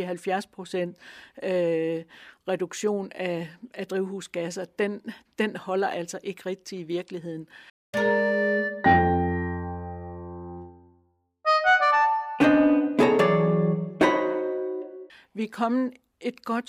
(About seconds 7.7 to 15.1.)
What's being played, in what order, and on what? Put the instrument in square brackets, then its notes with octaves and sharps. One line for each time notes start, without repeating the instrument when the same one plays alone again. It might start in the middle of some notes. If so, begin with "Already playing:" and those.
[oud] G#3 A#4 [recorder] D5
[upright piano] F2 G5 A#6
[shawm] D#5
F#5
D5
A5
[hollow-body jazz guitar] B3 C#4 D4 C5 C#5 D#5
B3 D#4 G#4 A4 C#5 A#5
E3 F#3 G#4 C#5 D5
D#4 F#4 C5 C#5 A#5 B5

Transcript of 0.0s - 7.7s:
70 procent øh, reduktion af, af drivhusgasser, den, den holder altså ikke rigtig i virkeligheden.